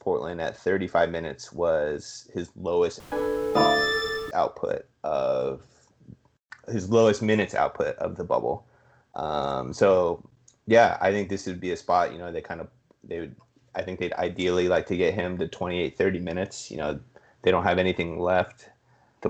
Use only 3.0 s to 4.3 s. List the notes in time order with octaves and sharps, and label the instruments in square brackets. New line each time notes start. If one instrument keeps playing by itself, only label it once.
[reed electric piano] D4 B4 G#5 [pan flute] A4
[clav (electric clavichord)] D2 E4 F5 [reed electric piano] D6 D#6 [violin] A6